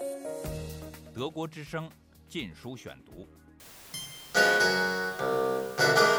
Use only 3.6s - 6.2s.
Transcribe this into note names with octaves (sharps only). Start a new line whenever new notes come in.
C6
F3 G#3 B3 C#4 F#4 C#5
F#2 F#4 G#5 A#5
C2
C2 B2 D3 F#4 E5 D6
E3 G#3 A3 D4 A#4 D6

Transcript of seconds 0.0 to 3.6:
德国之声《禁书选读》：